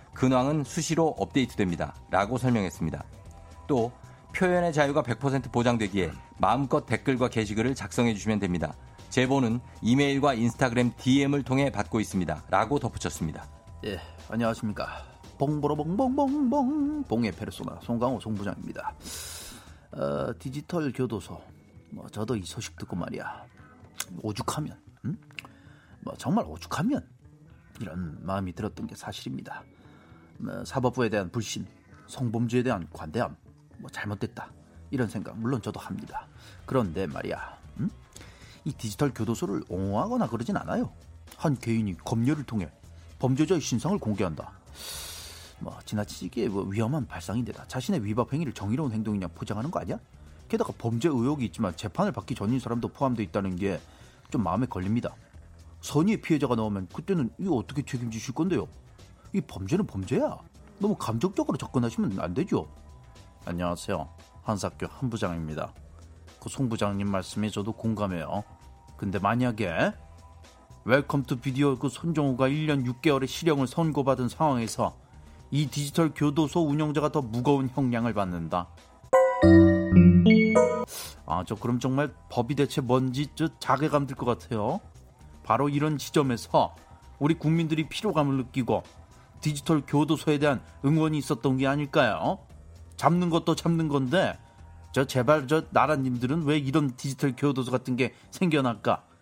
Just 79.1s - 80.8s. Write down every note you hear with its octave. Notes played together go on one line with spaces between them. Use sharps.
C5 F#5 B5
F#2 E4 D5 A#6
F#2 F3
A3 C#7
A#4 B4 D#5